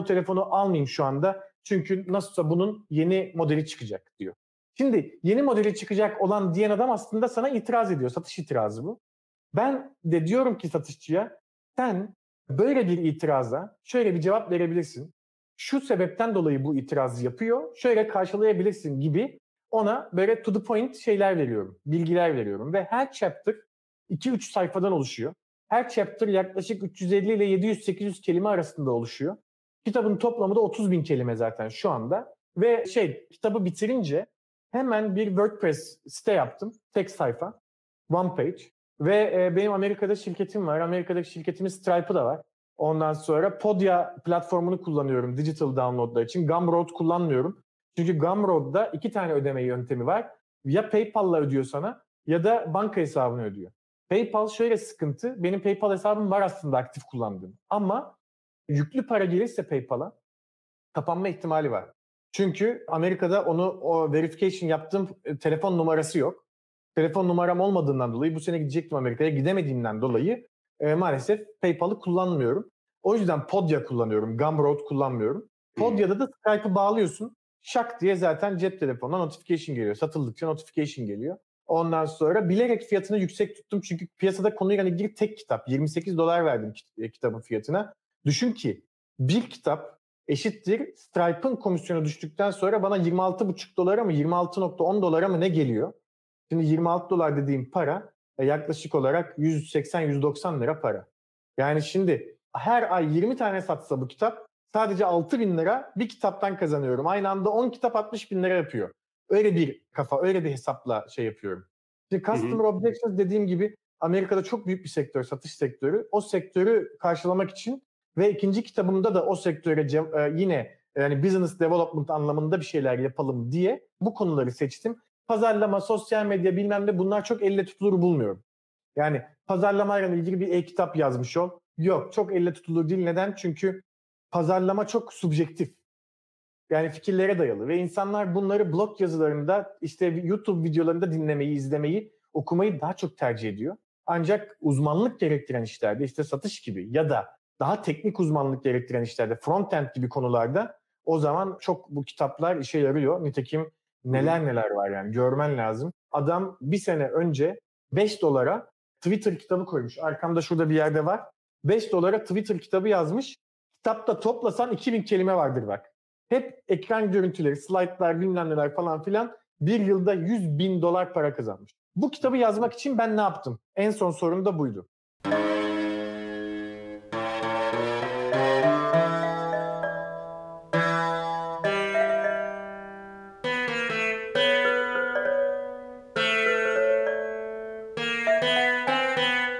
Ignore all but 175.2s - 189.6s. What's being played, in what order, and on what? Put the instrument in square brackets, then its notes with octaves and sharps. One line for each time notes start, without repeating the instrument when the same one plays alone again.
[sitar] G2
[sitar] G#2 [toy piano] D#5
[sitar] A2
A2
A#2
[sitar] B2 [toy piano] F5
[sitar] C3 [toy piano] D#5
[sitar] D3 [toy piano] E5
[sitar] E3 [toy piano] E5
[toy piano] F5
D#5
D5
[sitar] E3 [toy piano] D5
[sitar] G3 [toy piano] D#5
[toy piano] E5
F5
E5
D#5
[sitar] B3
A#3
A3
[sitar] B3 [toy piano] C#5
[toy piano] B4
C5
D5
C#5
[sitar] A3 [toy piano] C5
[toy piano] B4
C5
C#5
D5
[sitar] A#3
[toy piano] E5
[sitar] B3
[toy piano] F#5
[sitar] C4 [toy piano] G#5
[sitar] B3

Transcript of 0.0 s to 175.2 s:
bu telefonu almayayım şu anda. Çünkü nasılsa bunun yeni modeli çıkacak diyor. Şimdi yeni modeli çıkacak olan diyen adam aslında sana itiraz ediyor. Satış itirazı bu. Ben de diyorum ki satışçıya sen böyle bir itiraza şöyle bir cevap verebilirsin. Şu sebepten dolayı bu itirazı yapıyor. Şöyle karşılayabilirsin gibi ona böyle to the point şeyler veriyorum. Bilgiler veriyorum. Ve her chapter 2-3 sayfadan oluşuyor. Her chapter yaklaşık 350 ile 700-800 kelime arasında oluşuyor. Kitabın toplamı da 30 bin kelime zaten şu anda. Ve şey kitabı bitirince hemen bir WordPress site yaptım. Tek sayfa. One page. Ve e, benim Amerika'da şirketim var. Amerika'daki şirketimin Stripe'ı da var. Ondan sonra Podia platformunu kullanıyorum digital downloadlar için. Gumroad kullanmıyorum. Çünkü Gumroad'da iki tane ödeme yöntemi var. Ya PayPal'la ödüyor sana ya da banka hesabını ödüyor. PayPal şöyle sıkıntı. Benim PayPal hesabım var aslında aktif kullandığım. Ama yüklü para gelirse PayPal'a kapanma ihtimali var. Çünkü Amerika'da onu o verification yaptığım e, telefon numarası yok. Telefon numaram olmadığından dolayı bu sene gidecektim Amerika'ya gidemediğimden dolayı e, maalesef PayPal'ı kullanmıyorum. O yüzden Podia kullanıyorum. Gumroad kullanmıyorum. Podia'da da Skype'ı bağlıyorsun. Şak diye zaten cep telefonuna notification geliyor. Satıldıkça notification geliyor. Ondan sonra bilerek fiyatını yüksek tuttum çünkü piyasada konuyla ilgili tek kitap. 28 dolar verdim e, kitabın fiyatına. Düşün ki bir kitap eşittir Stripe'ın komisyonu düştükten sonra bana 26,5 dolara mı 26.10 dolara mı ne geliyor? Şimdi 26 dolar dediğim para e, yaklaşık olarak 180-190 lira para. Yani şimdi her ay 20 tane satsa bu kitap sadece 6 bin lira bir kitaptan kazanıyorum. Aynı anda 10 kitap 60 bin lira yapıyor. Öyle bir kafa, öyle bir hesapla şey yapıyorum. Şimdi Customer Objections dediğim gibi Amerika'da çok büyük bir sektör, satış sektörü. O sektörü karşılamak için ve ikinci kitabımda da o sektöre e, yine yani business development anlamında bir şeyler yapalım diye bu konuları seçtim. Pazarlama, sosyal medya bilmem ne bunlar çok elle tutulur bulmuyorum. Yani pazarlamayla ilgili bir e-kitap yazmış ol. Yok çok elle tutulur değil. Neden? Çünkü pazarlama çok subjektif. Yani fikirlere dayalı ve insanlar bunları blog yazılarında işte YouTube videolarında dinlemeyi, izlemeyi, okumayı daha çok tercih ediyor. Ancak uzmanlık gerektiren işlerde işte satış gibi ya da daha teknik uzmanlık gerektiren işlerde frontend gibi konularda o zaman çok bu kitaplar işe yarıyor. Nitekim neler neler var yani görmen lazım. Adam bir sene önce 5 dolara Twitter kitabı koymuş. Arkamda şurada bir yerde var. 5 dolara Twitter kitabı yazmış. Kitapta toplasan 2000 kelime vardır bak. Hep ekran görüntüleri, slaytlar, bilmem neler falan filan bir yılda 100 bin dolar para kazanmış. Bu kitabı yazmak için ben ne yaptım? En son sorum da buydu.